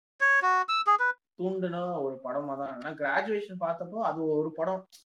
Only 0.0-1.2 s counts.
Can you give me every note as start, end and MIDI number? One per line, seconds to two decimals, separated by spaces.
0.21 0.40 73
0.42 0.62 66
0.69 0.81 88
0.87 0.95 68
1.00 1.10 71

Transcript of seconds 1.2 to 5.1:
தூண்டுன ஒரு படமா தான். ஏன்னா கிராஜுவேஷன் பார்த்தப்போ அது ஒரு படம்.